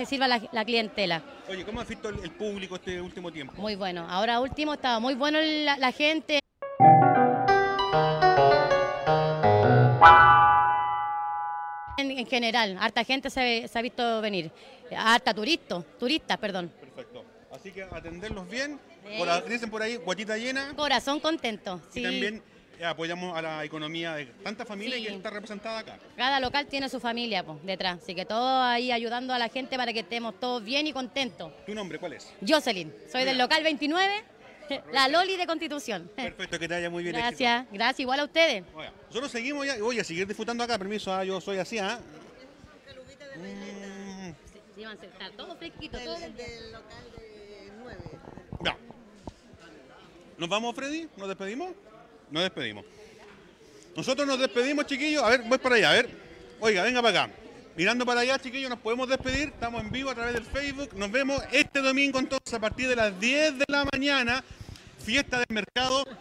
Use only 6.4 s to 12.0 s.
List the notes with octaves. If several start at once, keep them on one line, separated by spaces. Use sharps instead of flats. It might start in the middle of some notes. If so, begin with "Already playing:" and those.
C#5
B2 D3 E3 D#5 F#5 G5
C#4 F#4 B4 F#5
B3 C#4 B4 F5 G5 D#6
G4
B5
D#3
F#4
C#3
D4
C#5
D#3
G#2
B1
G#5 B5 D6 E6 F#6